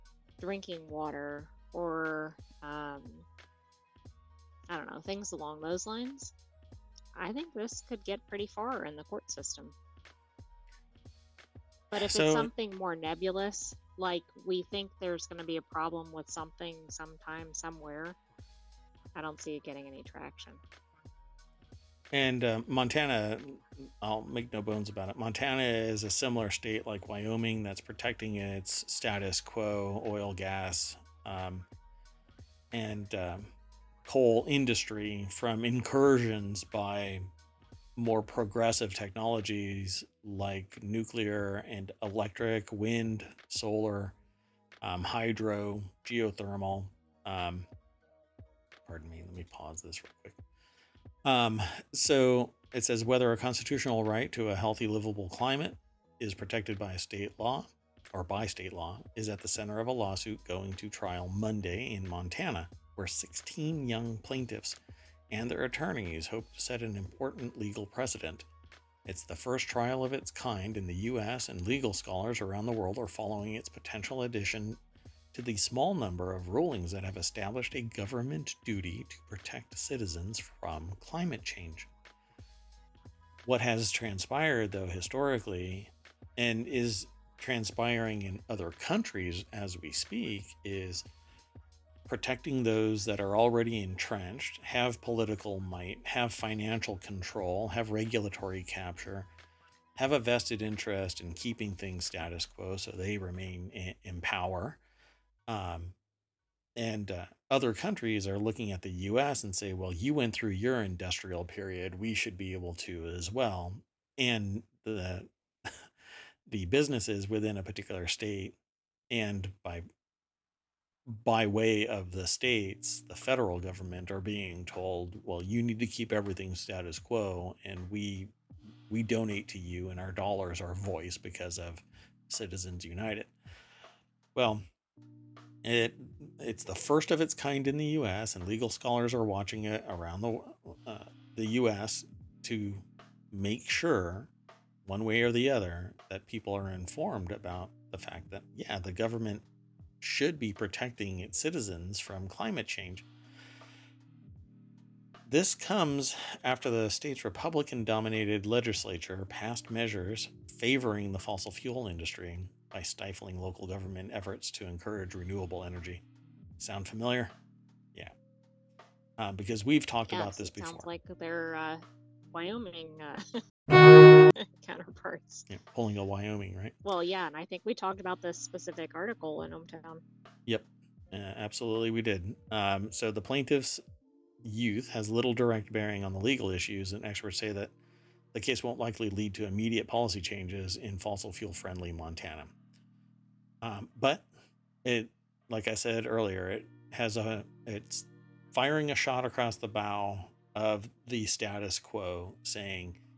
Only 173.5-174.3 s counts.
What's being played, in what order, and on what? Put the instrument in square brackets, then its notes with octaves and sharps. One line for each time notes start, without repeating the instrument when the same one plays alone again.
[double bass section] D#3 [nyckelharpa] F#4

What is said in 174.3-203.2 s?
counterparts. Yeah, pulling a Wyoming, right? Well, yeah, and I think we talked about this specific article in ohmTown. Yep, uh, absolutely, we did. Um, so the plaintiff's youth has little direct bearing on the legal issues, and experts say that the case won't likely lead to immediate policy changes in fossil fuel friendly Montana. Um, but it, like I said earlier, it has a it's firing a shot across the bow of the status quo, saying